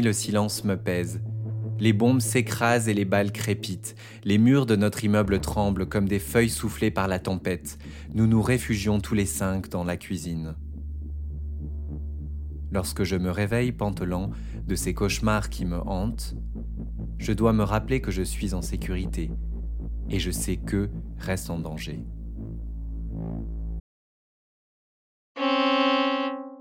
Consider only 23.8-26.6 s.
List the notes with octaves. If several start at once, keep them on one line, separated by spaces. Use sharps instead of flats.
C4 C#4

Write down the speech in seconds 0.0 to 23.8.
le silence me pèse. Les bombes s'écrasent et les balles crépitent. Les murs de notre immeuble tremblent comme des feuilles soufflées par la tempête. Nous nous réfugions tous les cinq dans la cuisine. Lorsque je me réveille pantelant de ces cauchemars qui me hantent, je dois me rappeler que je suis en sécurité et je sais que reste en danger.